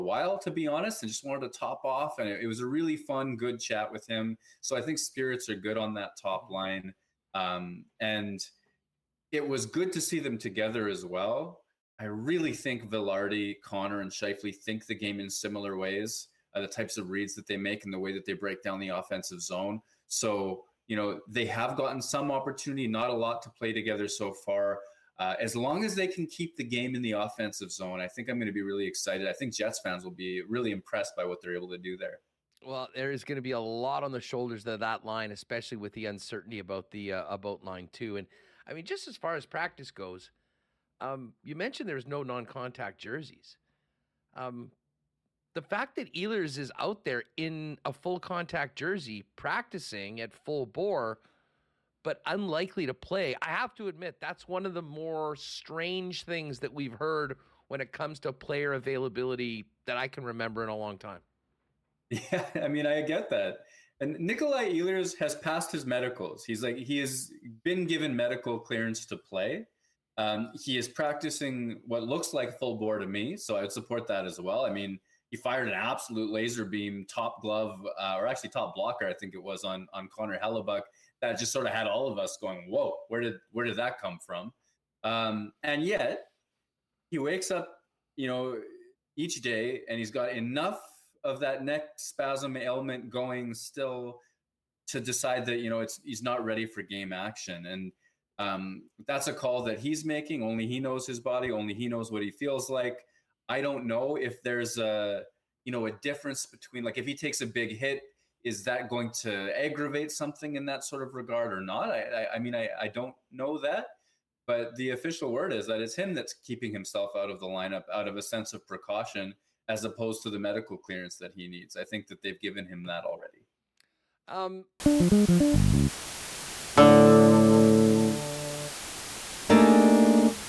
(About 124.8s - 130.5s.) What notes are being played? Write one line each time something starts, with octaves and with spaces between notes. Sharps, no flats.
D4
F3
G#3
F3
D4
G1
C#2
A2 D3
A3 A#3 D4 D#4 G4 G#4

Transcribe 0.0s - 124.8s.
while, to be honest, and just wanted to top off. And it, it, was a really fun, good chat with him. So I think spirits are good on that top line. Um, and it was good to see them together as well. I really think Vilardi, Connor, and Scheifele think the game in similar ways, uh, the types of reads that they make and the way that they break down the offensive zone. So you know, they have gotten some opportunity, not a lot to play together so far. Uh, as long as they can keep the game in the offensive zone, I think I'm going to be really excited. I think Jets fans will be really impressed by what they're able to do there. Well, there is going to be a lot on the shoulders of that line, especially with the uncertainty about the uh, about line two. And I mean, just as far as practice goes, um, you mentioned there's no non-contact jerseys. Um, the fact that Ehlers is out there in a full contact jersey practicing at full bore, but unlikely to play, I have to admit that's one of the more strange things that we've heard when it comes to player availability that I can remember in a long time. Yeah, I mean, I get that. And Nikolai Ehlers has passed his medicals. He's like, he has been given medical clearance to play. Um, he is practicing what looks like full bore to me. So I would support that as well. I mean, he fired an absolute laser beam top glove uh, or actually top blocker i think it was on on connor hellebuyck that just sort of had all of us going whoa where did where did that come from um, and yet he wakes up you know each day and he's got enough of that neck spasm ailment going still to decide that you know it's he's not ready for game action. And um, that's a call that he's making. Only he knows his body. Only he knows what he feels like. I don't know if there's a you know a difference between like if he takes a big hit, is that going to aggravate something in that sort of regard or not? I I, I mean I, I don't know that, but the official word is that it's him that's keeping himself out of the lineup out of a sense of precaution as opposed to the medical clearance that he needs. I think that they've given him that already. Um,